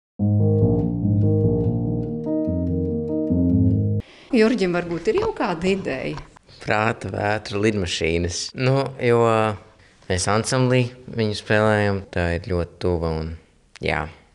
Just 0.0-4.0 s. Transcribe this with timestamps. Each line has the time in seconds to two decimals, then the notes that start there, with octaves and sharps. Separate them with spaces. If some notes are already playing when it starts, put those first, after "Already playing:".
0.19 G#2
0.40 D#3
0.61 A#1
0.81 A#1
1.02 G#2
1.23 D#3
1.43 A#1
1.65 A#1
1.84 D#3
2.06 A#3
2.26 D#4
2.47 F2
2.68 D#3
2.88 A#3
3.09 D#4
3.30 F2
3.50 G#2
3.70 D#3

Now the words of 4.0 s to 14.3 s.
Jurģim varbūt ir jau kāda ideja? Prāta vētra lidmašīnas. Nu, jo mēs ansamblī viņu spēlējam, tā ir ļoti tuva un jā.